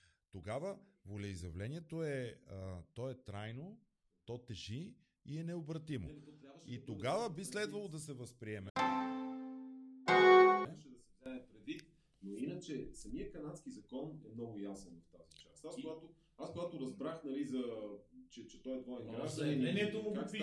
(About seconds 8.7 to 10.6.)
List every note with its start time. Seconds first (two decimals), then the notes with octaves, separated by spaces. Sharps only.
8.76 C4 A4
10.08 B2 G#3 F#4 C5 C#6